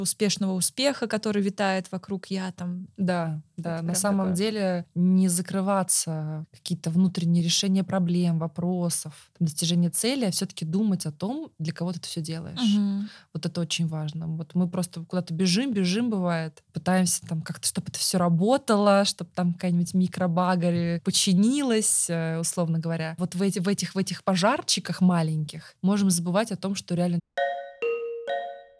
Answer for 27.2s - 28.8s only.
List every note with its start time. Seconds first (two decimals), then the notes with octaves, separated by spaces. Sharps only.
27.37 C#5 F5
27.82 A#4
28.28 C#5 F5